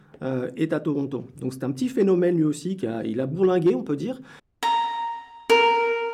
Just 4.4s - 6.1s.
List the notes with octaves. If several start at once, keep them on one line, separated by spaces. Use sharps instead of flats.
A#5
A#4